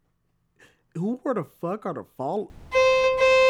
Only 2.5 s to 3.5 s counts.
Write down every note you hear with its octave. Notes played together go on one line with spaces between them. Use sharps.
C5
C5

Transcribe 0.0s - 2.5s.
who were the fuck are the fol-